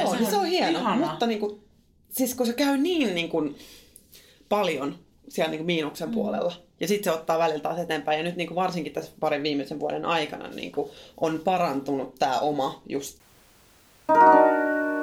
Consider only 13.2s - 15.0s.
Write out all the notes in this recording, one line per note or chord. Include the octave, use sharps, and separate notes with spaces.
D#4
A#4
F#4
D#4
D4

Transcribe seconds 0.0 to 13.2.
Joo, niin se on hieno. ihana. Mutta niinku, siis kun se käy niin niinku, paljon siellä niinku miinuksen mm. puolella, ja sitten se ottaa välillä taas eteenpäin. Ja nyt niinku varsinkin tässä parin viimeisen vuoden aikana niinku, on parantunut tämä oma, just